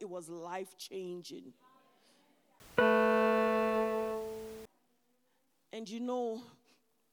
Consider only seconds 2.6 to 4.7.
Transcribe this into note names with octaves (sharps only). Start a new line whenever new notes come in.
A3 B4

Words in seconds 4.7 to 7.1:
And you know,